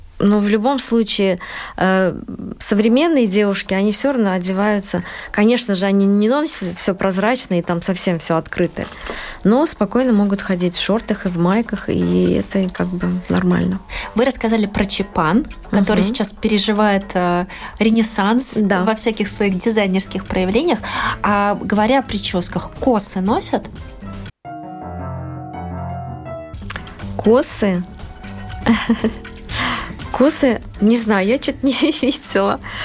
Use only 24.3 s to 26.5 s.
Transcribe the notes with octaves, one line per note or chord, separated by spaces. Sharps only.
D#3 F5
F#3
F2
C3
D#3
F#3
F2 F#5
C3
F5
F#3 F5
D#2
D#2 E5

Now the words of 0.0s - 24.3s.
но в любом случае э, современные девушки, они все равно одеваются. Конечно же, они не носят все прозрачное и там совсем все открытое. Но спокойно могут ходить в шортах и в майках, и это как бы нормально. Вы рассказали про чепан, который угу. сейчас переживает э, ренессанс да. во всяких своих дизайнерских проявлениях. А говоря о прическах, косы носят?